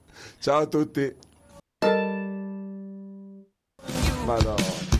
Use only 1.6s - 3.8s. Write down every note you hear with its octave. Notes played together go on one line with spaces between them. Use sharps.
G3 A4 A#4 D#5 A5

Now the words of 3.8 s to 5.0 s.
Madonna.